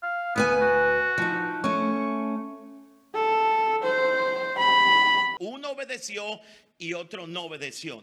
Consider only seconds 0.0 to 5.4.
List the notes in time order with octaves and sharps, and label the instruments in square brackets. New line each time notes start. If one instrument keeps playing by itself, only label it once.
[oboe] F5
[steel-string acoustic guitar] D2 B4 G#5 [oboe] B3
[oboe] F#4
[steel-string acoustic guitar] F3 D#4
[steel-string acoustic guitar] A3 C#4 [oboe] C#6
[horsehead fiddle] A4
C5
B5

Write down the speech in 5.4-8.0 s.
Uno obedeció y otro no obedeció.